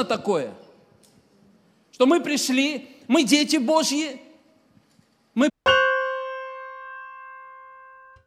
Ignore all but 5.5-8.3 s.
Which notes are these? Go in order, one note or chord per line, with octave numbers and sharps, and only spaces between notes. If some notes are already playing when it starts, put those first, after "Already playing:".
C5 C#6 F#6 G6 F7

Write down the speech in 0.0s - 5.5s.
такое? Что мы пришли, мы дети Божьи, мы